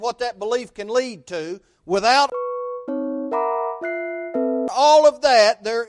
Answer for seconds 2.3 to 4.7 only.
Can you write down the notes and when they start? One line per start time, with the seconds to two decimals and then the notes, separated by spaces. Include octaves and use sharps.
2.32 B4 C#6
2.88 C4 D#4 C#5
3.31 A#4 E5 F#5 A#5 B5 D6
3.81 F4 E5 F#6 C7
4.34 C4 A4 B4 E5